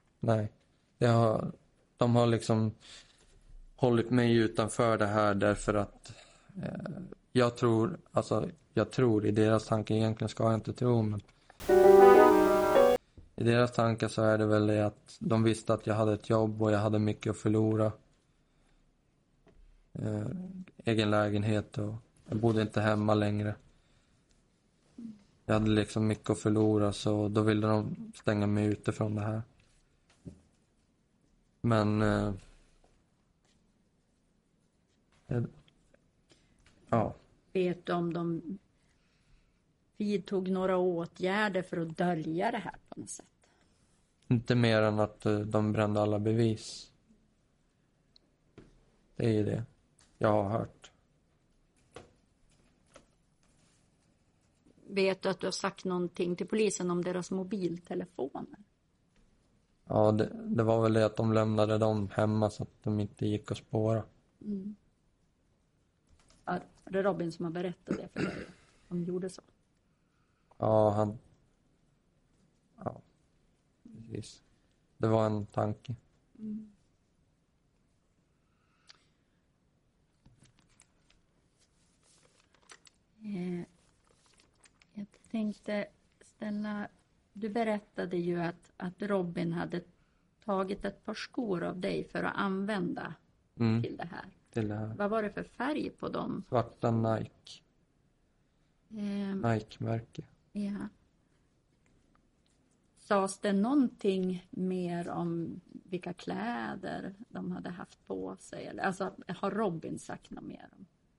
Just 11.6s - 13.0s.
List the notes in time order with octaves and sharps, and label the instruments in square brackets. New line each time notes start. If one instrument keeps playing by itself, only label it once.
[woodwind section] G3 [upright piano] F#4
[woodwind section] G3 [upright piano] G4
[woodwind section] B3 [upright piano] G4
[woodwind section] D#4 [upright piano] G#4
[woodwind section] G3
D#4
G3
[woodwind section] B3 [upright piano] C#5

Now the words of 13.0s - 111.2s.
i deras tankar så är det väl det att de visste att jag hade ett jobb och jag hade mycket att förlora. Eh, egen lägenhet och jag bodde inte hemma längre. Jag hade liksom mycket att förlora så då ville de stänga mig ute från det här. Men... Eh, eh, ja, Vet du om de vidtog några åtgärder för att dölja det här på något sätt? inte mer än att eh, de brände alla bevis. Det är ju det jag har hört. Vet du att du har sagt någonting till polisen om deras mobiltelefoner? Ja, det, det var väl det att de lämnade dem hemma så att de inte gick att spåra. Ja, det är Robin som har berättat det för dig. De gjorde så. Ja, han... Ja, precis. Det var en tanke. Eh, jag tänkte ställa... Du berättade ju att, att Robin hade tagit ett par skor av dig för att använda Mm, till det här. Här. Vad var det för färg på dem? Svarta Nike. Eh, Nike-märke. ja. Sades det någonting mer om vilka kläder de hade haft på sig? Eller, alltså, har Robin sagt något mer om